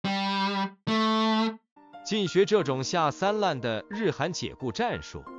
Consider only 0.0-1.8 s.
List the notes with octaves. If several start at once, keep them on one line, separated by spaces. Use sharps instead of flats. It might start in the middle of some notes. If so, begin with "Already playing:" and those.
G3
A3